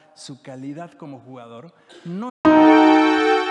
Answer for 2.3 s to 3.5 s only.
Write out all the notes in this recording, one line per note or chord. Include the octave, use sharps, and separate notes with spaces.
D#4 F#4 A4 G5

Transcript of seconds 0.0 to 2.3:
su calidad como jugador, no